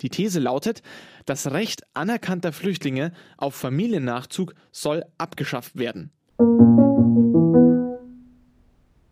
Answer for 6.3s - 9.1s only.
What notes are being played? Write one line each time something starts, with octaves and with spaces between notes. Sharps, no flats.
A#3
A#2
C#4
A#2
A#3
E3
B3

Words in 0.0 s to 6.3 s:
Die These lautet, das Recht anerkannter Flüchtlinge auf Familiennachzug soll abgeschafft werden.